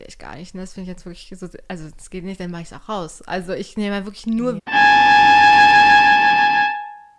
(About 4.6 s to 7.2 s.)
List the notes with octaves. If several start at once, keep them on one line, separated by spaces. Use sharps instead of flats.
G#5 A5